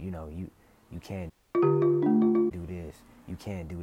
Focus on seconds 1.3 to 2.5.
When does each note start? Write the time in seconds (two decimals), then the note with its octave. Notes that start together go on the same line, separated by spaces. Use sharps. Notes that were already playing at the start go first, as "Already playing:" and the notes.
1.55 F4
1.63 D3 G4
1.82 F4
2.02 A3 D4
2.22 F4
2.35 F4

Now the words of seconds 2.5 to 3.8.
do this, you can't do